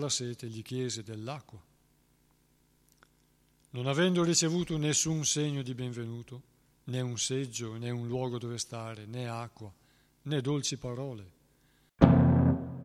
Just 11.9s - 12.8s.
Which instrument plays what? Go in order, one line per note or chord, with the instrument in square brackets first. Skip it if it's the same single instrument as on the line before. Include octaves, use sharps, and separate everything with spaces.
[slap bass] F2 C3 E3 A#3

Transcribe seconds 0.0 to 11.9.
la sete, gli chiese dell'acqua. Non avendo ricevuto nessun segno di benvenuto, né un seggio, né un luogo dove stare, né acqua, né dolci parole,